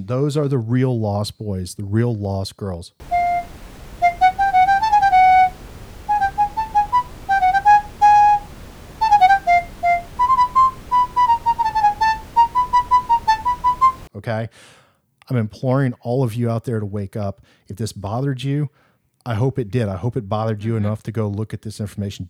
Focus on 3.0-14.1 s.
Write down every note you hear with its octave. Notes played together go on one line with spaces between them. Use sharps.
F5
F5
F#5
G5
F#5
G5
A5
G#5
G5
F#5
G#5
G5
G#5
A5
G#5
B5
G5
F#5
G5
G#5
G#5
A5
G#5
F#5
G5
F5
F5
B5
C6
B5
C6
B5
B5
A#5
A#5
A#5
A5
A5
G#5
A5
A#5
B5
B5
B5
A#5
A5
B5
B5
C6